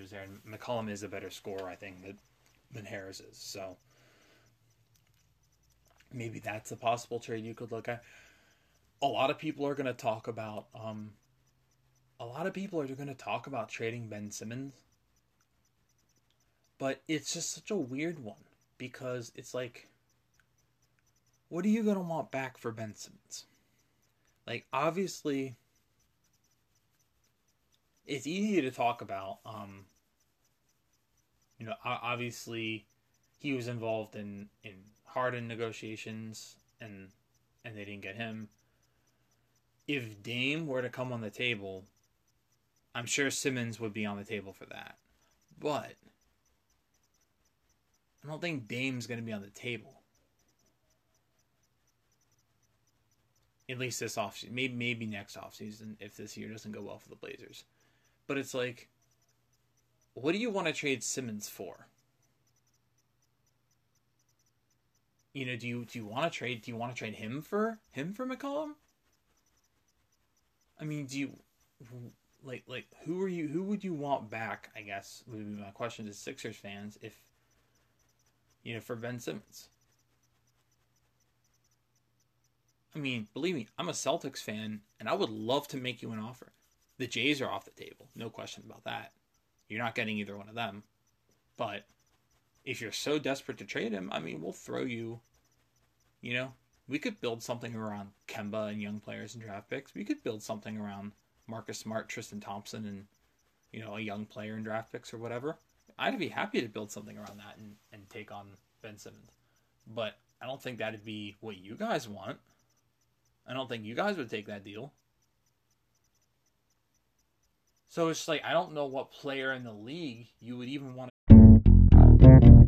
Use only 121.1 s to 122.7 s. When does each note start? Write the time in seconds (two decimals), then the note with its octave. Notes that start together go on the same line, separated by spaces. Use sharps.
121.30 D#1 F#2 A2 A3
121.66 F1
121.92 D#1
122.19 A1 D2 C3
122.42 D#1 C#2 A#2